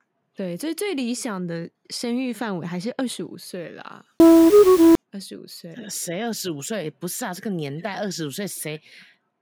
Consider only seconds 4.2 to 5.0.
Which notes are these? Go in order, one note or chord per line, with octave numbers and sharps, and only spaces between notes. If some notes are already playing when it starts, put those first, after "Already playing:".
Already playing: E4
G#4
F#4
E4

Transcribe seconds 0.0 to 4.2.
对，所以最理想的生育范围还是二十五岁啦。